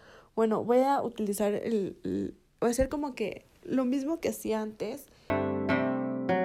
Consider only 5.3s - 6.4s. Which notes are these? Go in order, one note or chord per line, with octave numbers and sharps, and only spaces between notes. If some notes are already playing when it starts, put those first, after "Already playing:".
Already playing: G2 D3 G3 A3 C4 D4
C3 G3 A3
F#3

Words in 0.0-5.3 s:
bueno, voy a utilizar el, voy a hacer como que lo mismo que hacía antes,